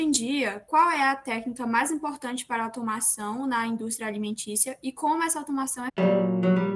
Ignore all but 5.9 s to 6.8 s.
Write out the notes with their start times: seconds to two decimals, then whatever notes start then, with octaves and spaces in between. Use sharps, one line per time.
5.98 A#2 F#3 G3
6.43 F#3
6.56 G3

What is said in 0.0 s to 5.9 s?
em dia, qual é a técnica mais importante para a automação na indústria alimentícia e como essa automação é